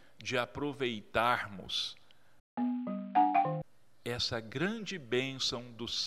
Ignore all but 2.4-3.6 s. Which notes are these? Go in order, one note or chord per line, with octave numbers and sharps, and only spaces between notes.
B3
G3
D4 F#5 G#5
F5 G5
D#3